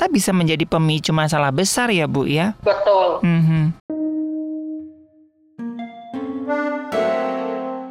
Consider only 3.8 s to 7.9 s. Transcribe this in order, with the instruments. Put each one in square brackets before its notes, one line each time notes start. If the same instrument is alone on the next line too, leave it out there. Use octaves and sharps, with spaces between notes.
[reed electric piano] D#4
[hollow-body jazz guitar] A#3
F5
C4 C#4 A4
[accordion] D4
[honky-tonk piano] F#3 A3 A#3 [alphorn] C4 [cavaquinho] E5 F#5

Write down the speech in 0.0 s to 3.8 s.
bisa menjadi pemicu masalah besar ya, Bu ya. Betul. Mhm,